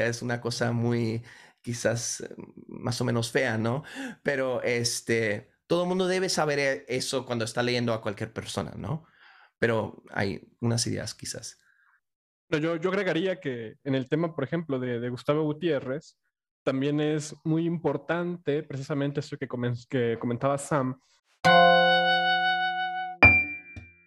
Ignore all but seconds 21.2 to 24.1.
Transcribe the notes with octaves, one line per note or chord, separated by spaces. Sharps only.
F3 F#5
D7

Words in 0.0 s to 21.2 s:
es una cosa muy, quizás más o menos fea, ¿no? Pero este, todo el mundo debe saber e, eso cuando está leyendo a cualquier persona, ¿no? Pero hay unas ideas quizás. Yo, yo agregaría que en el tema, por ejemplo, de, de Gustavo Gutiérrez, también es muy importante precisamente eso que, comentaba Sam